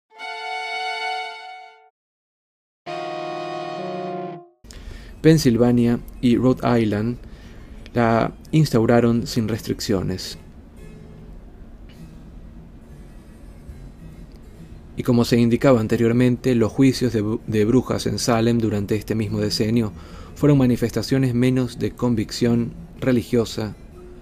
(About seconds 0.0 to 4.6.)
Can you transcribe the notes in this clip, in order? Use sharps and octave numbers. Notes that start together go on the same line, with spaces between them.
A4 F5 F#5
D#3 F3 F4 F#4 D#5
F#3